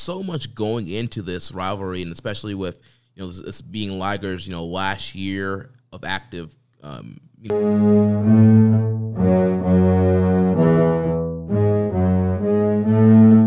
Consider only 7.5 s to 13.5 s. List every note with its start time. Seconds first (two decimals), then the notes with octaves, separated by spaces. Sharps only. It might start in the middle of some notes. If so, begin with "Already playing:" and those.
Already playing: G#2 G#3
8.26 A2 A3
9.18 F#2 F#3
9.64 F#2 F#3
10.56 E2 E3
11.49 G#2 G#3
11.95 F#2 F#3
12.41 G#2 G#3
12.88 A2 A3